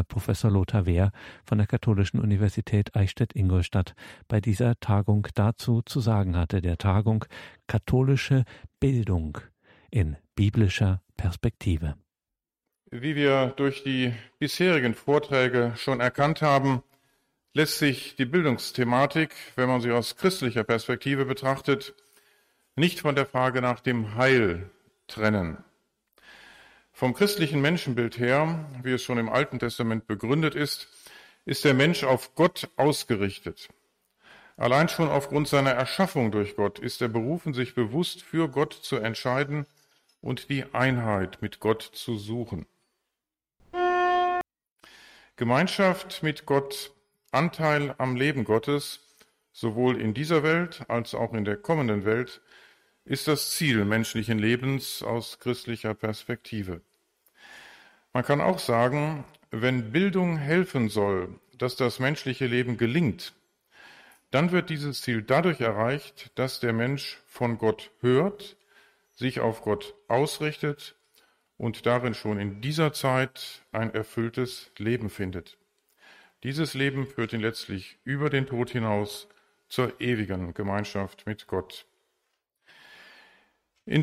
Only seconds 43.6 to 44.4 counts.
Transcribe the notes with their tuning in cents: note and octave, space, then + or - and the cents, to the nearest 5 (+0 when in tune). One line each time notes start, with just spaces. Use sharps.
F4 +40